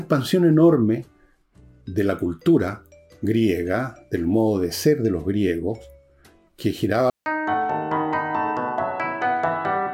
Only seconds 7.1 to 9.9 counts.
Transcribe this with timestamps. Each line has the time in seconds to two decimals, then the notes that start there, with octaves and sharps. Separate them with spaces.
7.26 D#4
7.47 A3 F#5
7.69 D#2 A5
7.91 D#3 B5
8.13 D#4 B5
8.35 A3 A5
8.57 B2
8.78 F#3 E5
9.00 E4
9.21 B3 F#5
9.43 E3 E5
9.65 G3 F#5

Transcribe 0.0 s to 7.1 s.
expansión enorme de la cultura griega, del modo de ser de los griegos, que giraba